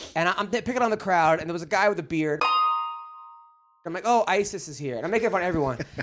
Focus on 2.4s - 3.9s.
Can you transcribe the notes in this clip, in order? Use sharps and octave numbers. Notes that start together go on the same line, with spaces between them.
A#5 C6 D#6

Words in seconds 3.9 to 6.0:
I'm like, oh, ISIS is here, and I'm making fun of everyone.